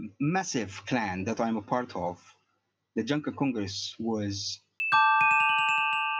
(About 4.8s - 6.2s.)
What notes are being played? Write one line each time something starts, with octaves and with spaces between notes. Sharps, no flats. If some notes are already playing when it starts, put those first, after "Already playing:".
Already playing: E7
A5 D6 G6
D#7
E7
F7
F#7
F7
E7
F7
F7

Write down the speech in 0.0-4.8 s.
massive clan that I'm a part of. The Junker Congress was